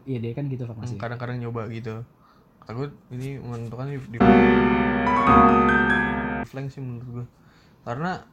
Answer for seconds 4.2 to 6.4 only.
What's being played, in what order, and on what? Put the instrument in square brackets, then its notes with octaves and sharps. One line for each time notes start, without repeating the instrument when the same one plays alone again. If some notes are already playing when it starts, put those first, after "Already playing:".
Already playing: [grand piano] C#2 B2 G3 A#3 E6
B5
C#6
C#2 B2 A#3 D#6
D#6
G6
G#6